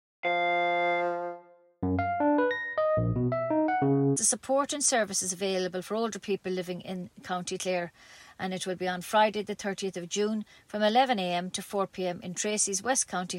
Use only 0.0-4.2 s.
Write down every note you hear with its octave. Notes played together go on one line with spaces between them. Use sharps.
F3 F5
F#2
F5
D4
B4
A#6
D#5
A#1
B2
E5
D#4
F#5
C#3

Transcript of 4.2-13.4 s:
the support and services available for older people living in County Clare. And it will be on Friday, the 30th of June, from 11am to 4pm in Treacy's West County